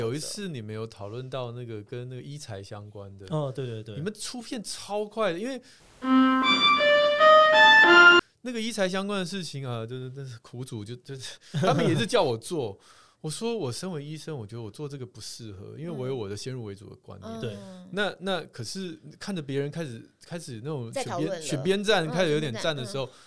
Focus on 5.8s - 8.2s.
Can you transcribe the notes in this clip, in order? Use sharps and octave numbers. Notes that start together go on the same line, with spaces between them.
C4
D6
D5
D#5
A5
F4 F6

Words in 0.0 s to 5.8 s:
有一次你们有讨论到那个跟那个医材相关的哦，对对对，你们出片超快的，因为